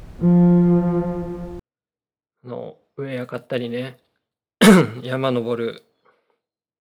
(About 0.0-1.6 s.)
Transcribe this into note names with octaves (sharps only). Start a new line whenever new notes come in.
F3